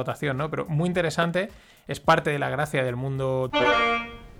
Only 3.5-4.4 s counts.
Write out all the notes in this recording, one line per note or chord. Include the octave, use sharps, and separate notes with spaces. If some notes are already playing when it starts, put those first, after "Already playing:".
D4
B2
D4
A#3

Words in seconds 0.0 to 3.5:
votación, ¿no? Pero muy interesante, es parte de la gracia del mundo